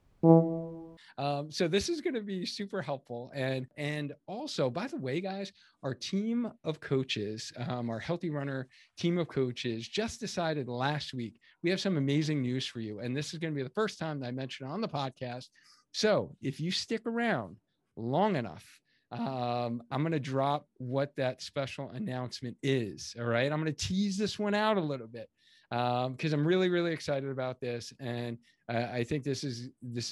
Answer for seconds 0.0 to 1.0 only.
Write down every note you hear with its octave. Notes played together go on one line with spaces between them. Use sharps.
E3